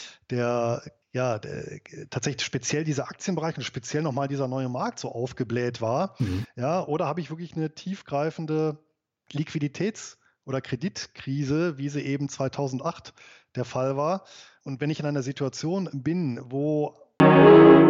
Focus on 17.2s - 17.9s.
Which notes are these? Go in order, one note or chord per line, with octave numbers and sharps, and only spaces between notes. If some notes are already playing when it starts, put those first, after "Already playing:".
Already playing: D#3 F#3 C#4
E4 G#4